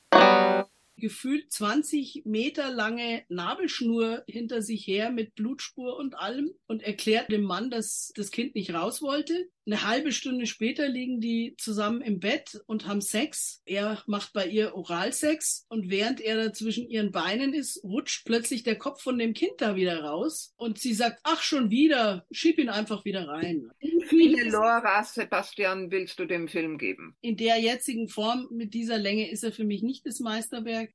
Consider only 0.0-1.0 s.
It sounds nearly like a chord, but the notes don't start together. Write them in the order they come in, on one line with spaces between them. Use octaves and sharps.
F#3 F#4 B3 G3